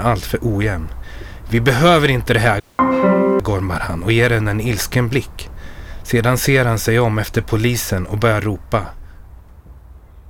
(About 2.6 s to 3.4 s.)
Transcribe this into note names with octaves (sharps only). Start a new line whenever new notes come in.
C4 C6
G3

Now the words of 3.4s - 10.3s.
gormar han och ger henne en ilsken blick. Sedan ser han sig om efter polisen och börjar ropa.